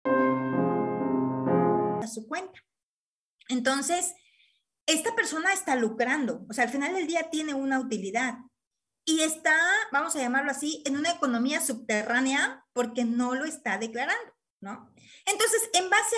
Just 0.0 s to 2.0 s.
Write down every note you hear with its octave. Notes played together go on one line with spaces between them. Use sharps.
C3 C5
F3 G#3
C3
F3 G#3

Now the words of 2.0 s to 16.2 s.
a su cuenta. Entonces, esta persona está lucrando, o sea, al final del día tiene una utilidad y está, vamos a llamarlo así, en una economía subterránea porque no lo está declarando. ¿no? Entonces, en base